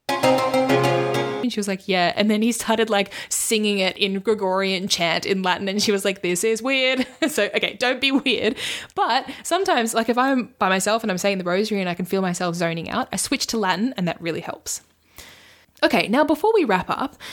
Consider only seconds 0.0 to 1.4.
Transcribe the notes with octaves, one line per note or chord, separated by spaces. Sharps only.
C#4 F4
C4 D#4
C4
C4
C3 F3 G#3 C#4 F4
C#4 F4
A#3 C#4